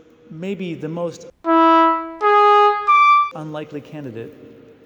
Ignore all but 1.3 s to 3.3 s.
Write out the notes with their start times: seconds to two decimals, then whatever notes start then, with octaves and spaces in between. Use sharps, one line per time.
1.47 E4
2.23 G#4
2.88 D6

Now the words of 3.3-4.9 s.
unlikely candidate